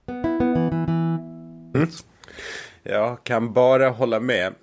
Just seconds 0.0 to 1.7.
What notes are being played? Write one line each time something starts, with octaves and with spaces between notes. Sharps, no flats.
B3
E4
B3
E3
E3
E3